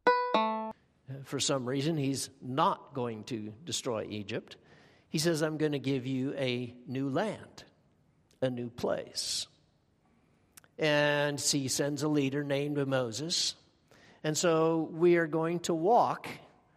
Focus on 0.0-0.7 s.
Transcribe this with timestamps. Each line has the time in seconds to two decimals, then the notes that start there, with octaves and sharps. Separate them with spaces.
0.07 B4
0.34 A3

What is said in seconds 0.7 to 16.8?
For some reason, He's not going to destroy Egypt. He says, I'm going to give you a new land, a new place. And He sends a leader named Moses. And so we are going to walk